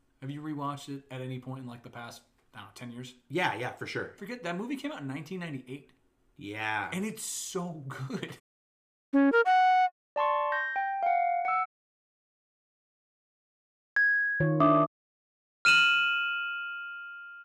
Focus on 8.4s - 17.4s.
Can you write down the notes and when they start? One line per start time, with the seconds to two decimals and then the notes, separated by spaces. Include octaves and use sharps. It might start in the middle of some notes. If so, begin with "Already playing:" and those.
9.13 C#4
9.32 A#4
9.46 F#5
10.16 D5 A5 C6 C#6
10.52 G6 A#6
10.76 G5
11.03 F5 F#5
11.45 F#5 E6
13.96 G#6
14.40 D#3 F4 C#5
14.60 D4 E5 D6 D#6
15.65 F6 D#7 E7 F#7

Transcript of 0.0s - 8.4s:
Have you rewatched it at any point in like the past I don't know, ten years? Yeah, yeah, for sure. Forget that movie came out in 1998, Yeah, and it's so good.